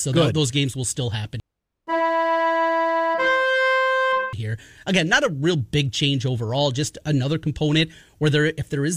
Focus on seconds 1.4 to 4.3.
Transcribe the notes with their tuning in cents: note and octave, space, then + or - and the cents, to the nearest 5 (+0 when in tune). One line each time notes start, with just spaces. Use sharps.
E4 +0 B5 -10
C5 +0 C6 +0